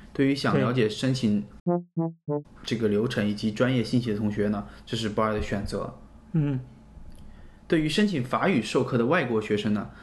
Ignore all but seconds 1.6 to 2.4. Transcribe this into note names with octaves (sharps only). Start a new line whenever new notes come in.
F3
E3
D3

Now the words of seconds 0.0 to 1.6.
对于想了解申请